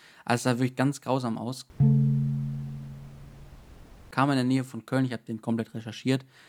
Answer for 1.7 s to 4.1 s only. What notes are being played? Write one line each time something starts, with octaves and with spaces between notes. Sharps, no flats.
C#3 A3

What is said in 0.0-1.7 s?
Also sah wirklich ganz grausam aus.